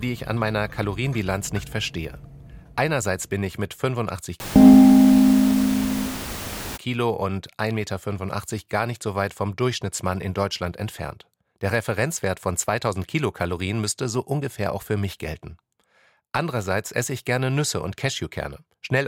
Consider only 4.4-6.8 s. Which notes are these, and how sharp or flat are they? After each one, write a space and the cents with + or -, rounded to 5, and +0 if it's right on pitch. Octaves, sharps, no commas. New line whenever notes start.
G#3 +0 C4 +0